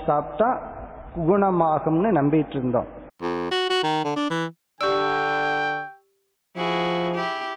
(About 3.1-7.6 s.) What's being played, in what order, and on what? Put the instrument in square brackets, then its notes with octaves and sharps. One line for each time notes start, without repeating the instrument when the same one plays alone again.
[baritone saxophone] F2
F#4
F#4
D#3
D3
D4
E3
[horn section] D3 [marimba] G4 D5 [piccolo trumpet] G5 [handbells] C#6 E6
[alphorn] F3 [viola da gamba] E4 F#4 G#4
[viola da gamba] E4 G4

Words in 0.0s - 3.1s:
சாப்பிட்டா குணமாகும்னு நம்பிட்டு இருந்தோம்.